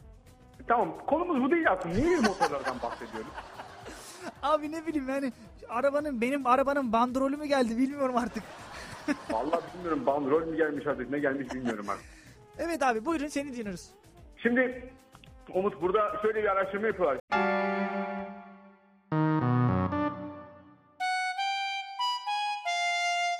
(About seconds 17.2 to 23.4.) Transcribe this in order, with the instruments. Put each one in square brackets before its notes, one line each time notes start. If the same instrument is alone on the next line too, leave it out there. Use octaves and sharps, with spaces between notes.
[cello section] G3 [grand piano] F#4 G#5 [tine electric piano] D5 F5 A5
[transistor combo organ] D#3
B2
F#2
D4
[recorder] F#5
G5
B5
G#5
F5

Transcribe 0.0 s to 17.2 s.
Tamam konumuz bu değil aslında. Niye motorlardan bahsediyoruz? Abi ne bileyim yani arabanın benim arabanın bandrolü mü geldi bilmiyorum artık. Vallahi bilmiyorum bandrol mü gelmiş artık ne gelmiş bilmiyorum artık. Evet abi buyurun seni dinliyoruz. Şimdi Umut burada şöyle bir araştırma yapıyorlar.